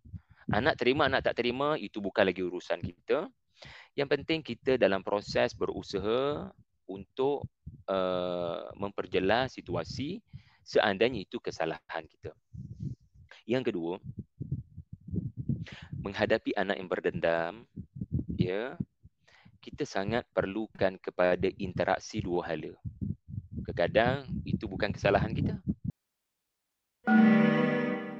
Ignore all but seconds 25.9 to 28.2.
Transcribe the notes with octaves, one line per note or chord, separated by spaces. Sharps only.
D#3 G3 A3 B3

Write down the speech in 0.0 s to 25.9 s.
Anak terima, anak tak terima, itu bukan lagi urusan kita. Yang penting kita dalam proses berusaha untuk uh, memperjelas situasi seandainya itu kesalahan kita. Yang kedua, menghadapi anak yang berdendam, ya, kita sangat perlukan kepada interaksi dua hala. Kadang-kadang itu bukan kesalahan kita.